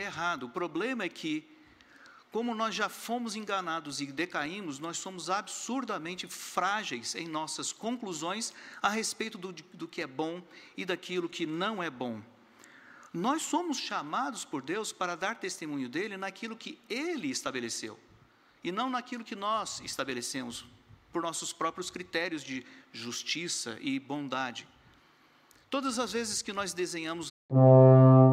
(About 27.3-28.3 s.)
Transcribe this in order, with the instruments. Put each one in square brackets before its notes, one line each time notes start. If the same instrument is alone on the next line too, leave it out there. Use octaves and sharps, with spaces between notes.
[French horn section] C3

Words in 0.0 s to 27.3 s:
é errado. O problema é que como nós já fomos enganados e decaímos, nós somos absurdamente frágeis em nossas conclusões a respeito do, do que é bom e daquilo que não é bom. Nós somos chamados por Deus para dar testemunho dele naquilo que ele estabeleceu e não naquilo que nós estabelecemos por nossos próprios critérios de justiça e bondade. Todas as vezes que nós desenhamos